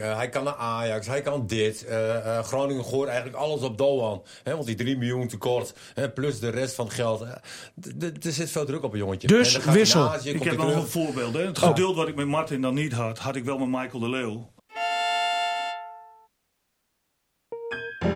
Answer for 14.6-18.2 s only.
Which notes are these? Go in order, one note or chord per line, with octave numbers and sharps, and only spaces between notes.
A4 F5
A#4
G6 G#6 D#7
F1 F2 F3 G3 G#3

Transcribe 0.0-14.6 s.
eh, hij kan naar Ajax. Hij kan dit. eh, eh, Groningen gooit eigenlijk alles op Doan. Hè, want die 3 miljoen tekort. Hè, plus de rest van het geld. Er zit veel druk op een jongetje. Dus wissel. Ik heb nog een voorbeeld. Hè. Het Oh. geduld wat ik met Martin dan niet had, had ik wel met Michael de Leeuw.